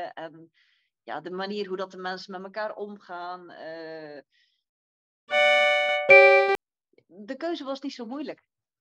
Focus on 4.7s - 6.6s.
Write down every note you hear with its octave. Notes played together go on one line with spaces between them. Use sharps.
D5 F#5
G4 C#5 D7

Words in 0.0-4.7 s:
En ja, de manier hoe dat de mensen met elkaar omgaan. Uh,